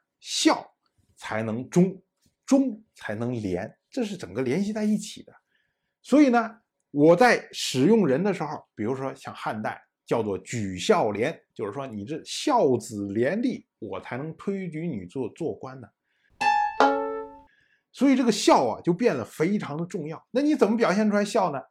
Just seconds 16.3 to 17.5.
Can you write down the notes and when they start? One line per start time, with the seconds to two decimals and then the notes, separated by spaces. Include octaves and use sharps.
16.41 G#5 A5
16.80 C#4 A4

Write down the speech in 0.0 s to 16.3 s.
孝才能忠，忠才能廉，这是整个联系在一起的。所以呢，我在使用人的时候，比如说像汉代叫做举孝廉，就是说你这孝子廉吏，我才能推举你做做官呢。